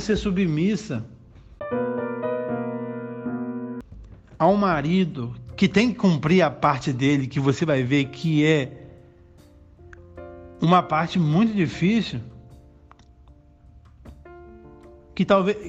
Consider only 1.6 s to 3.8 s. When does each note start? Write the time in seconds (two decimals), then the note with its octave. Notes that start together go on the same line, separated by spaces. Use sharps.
1.61 D5
1.71 B2 A#3 B4
1.97 A#4 D5
2.22 B4 D#5
2.48 B2 A#3
3.25 B2 A#3